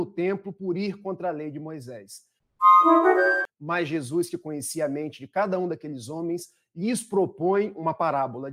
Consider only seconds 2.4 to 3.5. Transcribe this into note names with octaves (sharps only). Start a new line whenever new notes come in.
C6 D#6
D#4 E4 D#6
F#4 G4 A4
C#5 G6